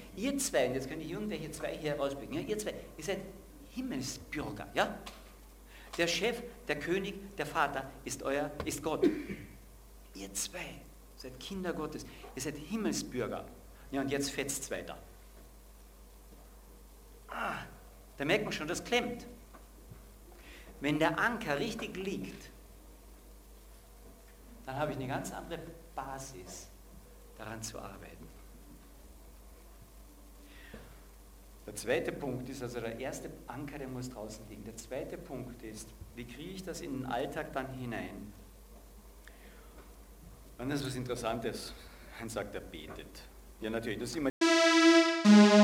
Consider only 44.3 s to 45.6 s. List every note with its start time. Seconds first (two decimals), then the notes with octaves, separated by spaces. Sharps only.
44.41 E4
45.24 G#3